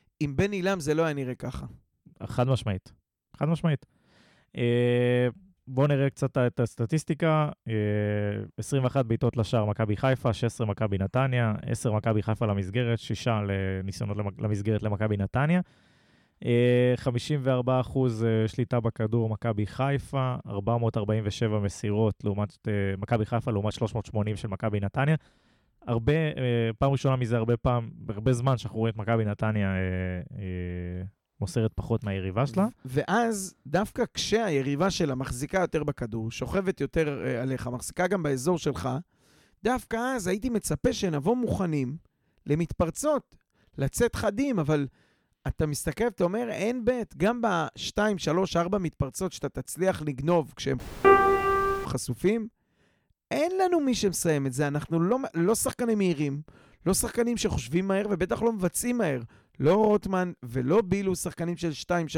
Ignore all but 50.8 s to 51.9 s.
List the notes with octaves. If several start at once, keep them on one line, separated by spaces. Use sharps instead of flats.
G4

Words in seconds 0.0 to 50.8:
עם בן עילם זה לא היה נראה ככה. חד משמעית. חד משמעית. אה, בואו נראה קצת את הסטטיסטיקה. אה, 21 בעיטות לשער מכבי חיפה, 16 מכבי נתניה, 10 מכבי חיפה למסגרת, 6 ניסיונות למסגרת למכבי נתניה. 54 אה, אחוז אה, שליטה בכדור, מכבי חיפה, 447 מסירות לעומת אה, מכבי חיפה, לעומת 380 של מכבי נתניה. הרבה, פעם ראשונה מזה הרבה פעם, הרבה זמן שאנחנו רואים את מכבי נתניה מוסרת פחות מהיריבה שלה. ואז, דווקא כשהיריבה שלה מחזיקה יותר בכדור, שוכבת יותר עליך, מחזיקה גם באזור שלך, דווקא אז הייתי מצפה שנבוא מוכנים למתפרצות, לצאת חדים, אבל אתה מסתכל ואתה אומר, אין בית, גם ב-2, 3, 4 מתפרצות שאתה תצליח לגנוב כשהם